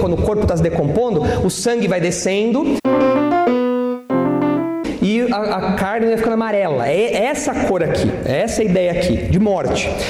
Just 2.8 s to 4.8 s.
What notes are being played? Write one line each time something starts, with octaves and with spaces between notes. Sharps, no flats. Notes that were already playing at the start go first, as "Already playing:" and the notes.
B2 C4
D4
C4
D4
F4
B3
C3 F3 C4
D4
D4
E4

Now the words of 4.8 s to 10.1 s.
e a, a carne vai ficando amarela. É essa cor aqui, é essa ideia aqui, de morte.